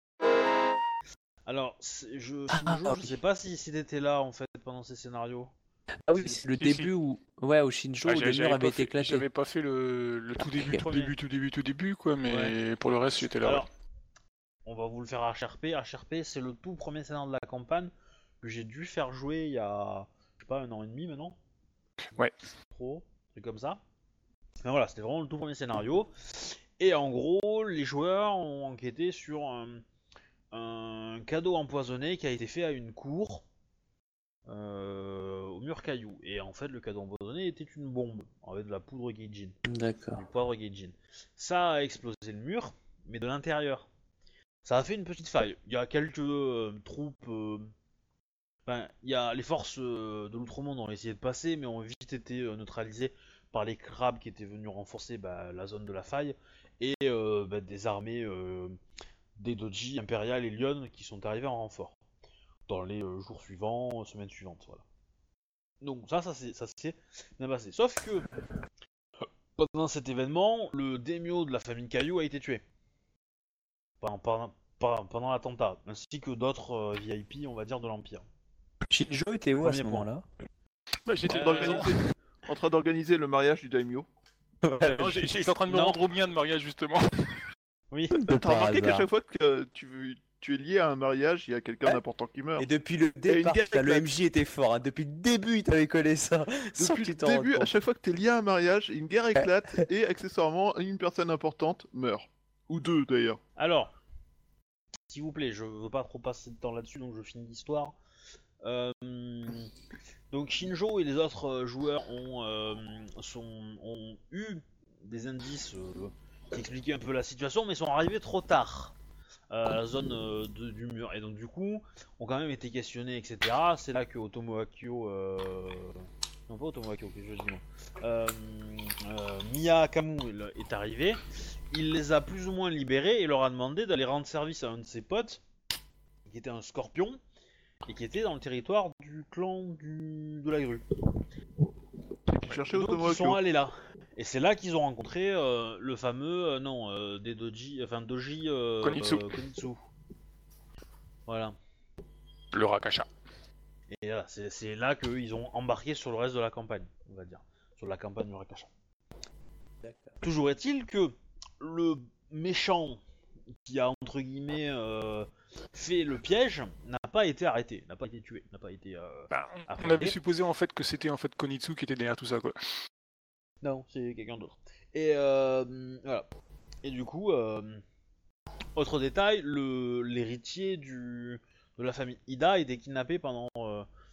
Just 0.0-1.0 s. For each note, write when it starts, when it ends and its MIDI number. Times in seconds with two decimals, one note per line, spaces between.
0.22 0.70 56
0.22 0.70 60
0.22 0.70 64
0.22 0.41 70
0.44 0.99 82